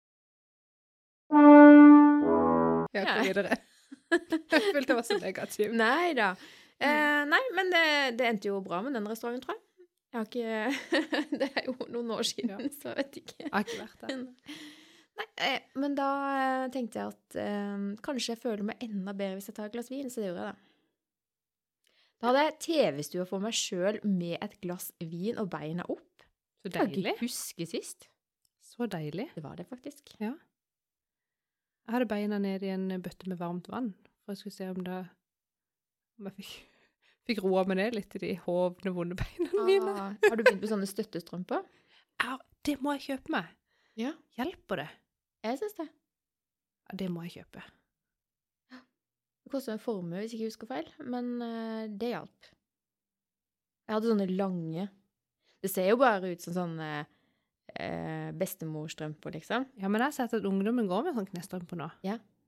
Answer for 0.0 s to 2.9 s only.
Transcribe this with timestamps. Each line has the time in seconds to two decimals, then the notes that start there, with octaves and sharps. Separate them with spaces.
1.32 D4
2.21 E2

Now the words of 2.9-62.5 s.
Jeg Ja. videre. jeg følte jeg var så negativ. Nei da. Eh, nei, men det, det endte jo bra med den restauranten, tror jeg. Jeg har ikke Det er jo noen år siden, Ja. så jeg vet ikke. Jeg har ikke vært der. Nei, eh, men da eh, tenkte jeg at eh, kanskje jeg føler meg enda bedre hvis jeg tar et glass vin, så det gjorde jeg da. Da hadde jeg TV-stua for meg sjøl med et glass vin og beina opp. Så Jeg kan deilig. ikke huske sist. Så deilig. Det var det faktisk. Jeg hadde beina ned i en bøtte med varmt vann, for jeg skulle se om det Om jeg fikk, fikk roa meg ned litt i de hovne, vonde beina mine. Ah, har du begynt med sånne støttestrømper? Ja, det må jeg kjøpe meg. Ja. Hjelper det? Jeg syns det. Ja, det må jeg kjøpe. Det koster en formue, hvis ikke jeg husker feil, men eh, det hjalp. Jeg hadde sånne lange Det ser jo bare ut som sånne eh, bestemorstrømper, liksom. Ja, men jeg har sett at ungdommen går med sånn knestrømpe nå. Ja.